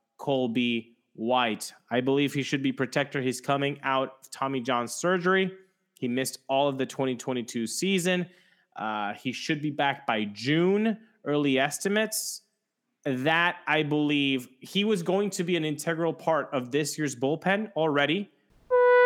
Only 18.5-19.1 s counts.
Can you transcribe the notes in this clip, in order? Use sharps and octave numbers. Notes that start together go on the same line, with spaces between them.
B4